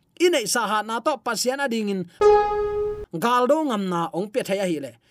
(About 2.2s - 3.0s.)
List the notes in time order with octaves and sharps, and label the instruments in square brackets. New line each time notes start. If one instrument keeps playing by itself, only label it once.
[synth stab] G#4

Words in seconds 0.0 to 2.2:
Inei sa ha na to pasian ading in